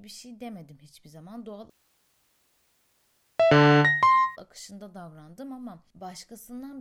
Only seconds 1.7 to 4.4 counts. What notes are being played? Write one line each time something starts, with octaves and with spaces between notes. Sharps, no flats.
E5
D3
A#6
C6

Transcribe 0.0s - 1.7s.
bir şey demedim hiçbir zaman. Doğal